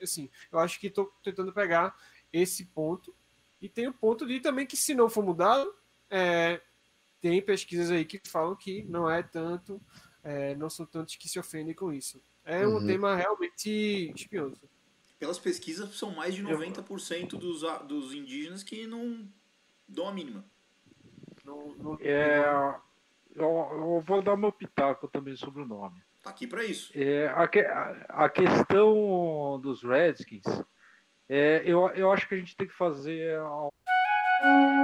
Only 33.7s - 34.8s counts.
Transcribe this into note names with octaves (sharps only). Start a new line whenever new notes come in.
F#5
G#5
F#5
C#4 F#5